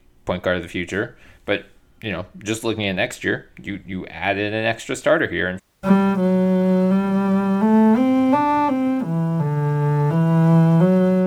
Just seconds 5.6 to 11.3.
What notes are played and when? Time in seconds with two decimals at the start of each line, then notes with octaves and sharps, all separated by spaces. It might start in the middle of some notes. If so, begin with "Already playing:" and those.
5.85 G3
6.20 F#3
6.91 G3
7.61 A3
7.97 C4
8.33 D4
8.68 C4
9.03 E3
9.39 D3
10.10 E3
10.80 F#3